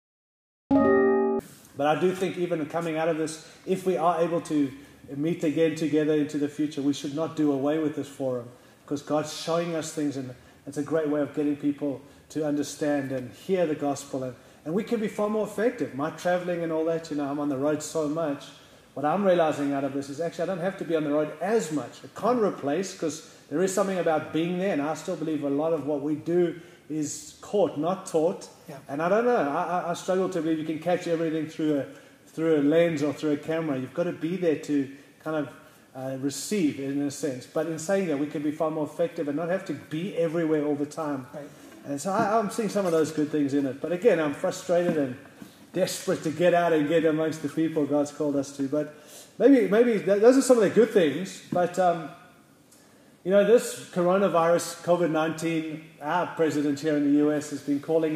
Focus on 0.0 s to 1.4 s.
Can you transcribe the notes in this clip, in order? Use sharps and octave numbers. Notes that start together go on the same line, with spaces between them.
A#3 C#4 G4 D#5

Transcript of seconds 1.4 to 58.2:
But I do think even coming out of this, if we are able to meet again together into the future, we should not do away with this forum because God's showing us things and it's a great way of getting people to understand and hear the gospel. And, and we can be far more effective. My traveling and all that, you know, I'm on the road so much. What I'm realizing out of this is actually I don't have to be on the road as much. It can't replace because there is something about being there, and I still believe a lot of what we do is caught, not taught. Yeah. And I don't know. I, I, struggle to believe you can catch everything through a through a lens or through a camera. You've got to be there to kind of uh, receive, in a sense. But in saying that, we can be far more effective and not have to be everywhere all the time. Right. And so I, I'm seeing some of those good things in it. But again, I'm frustrated and desperate to get out and get amongst the people God's called us to. But maybe, maybe th- those are some of the good things. But um, you know, this coronavirus, COVID 19, our president here in the US has been calling